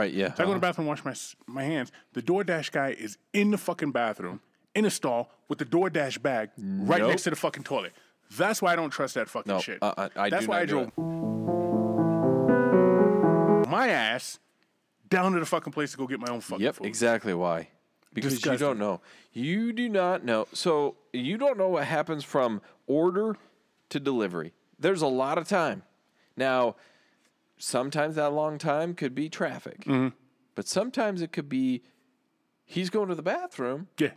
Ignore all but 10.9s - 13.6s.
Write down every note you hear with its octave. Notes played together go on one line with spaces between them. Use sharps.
E3
A2
F3
A2
E3
C3
B3
F#3
G#3
E3
G#3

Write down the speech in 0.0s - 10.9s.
Right, yeah, So I go to uh-huh. the bathroom, wash my my hands. The DoorDash guy is in the fucking bathroom in a stall with the DoorDash bag right Nope. next to the fucking toilet. That's why I don't trust that fucking No, shit. uh-uh, I That's do why I drove it.